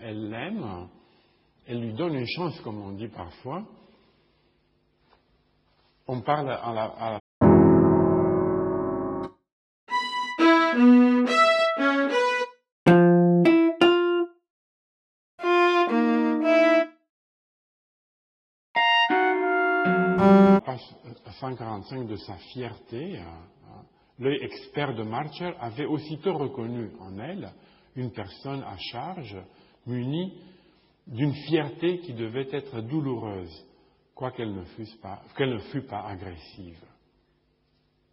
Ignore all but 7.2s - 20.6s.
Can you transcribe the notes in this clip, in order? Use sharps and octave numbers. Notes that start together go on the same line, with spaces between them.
G#1 F#2 C3 E3 F#3 G#3
B5
E4
B3
E5
C#4
B4
F3
E4
F4
F4
A#3 D#4
E4
F5 A#5
D#4 F4 F#4 F#5
F5
F2 G#2 F#3
G3